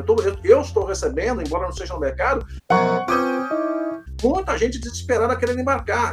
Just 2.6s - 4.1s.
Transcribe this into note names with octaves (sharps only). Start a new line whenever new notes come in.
B1 F#2 F3 F#3 C5 F#5 A#5 C#6
C4 C#4 F4 B4 D6 D#6 G6
D#4 E4 D#5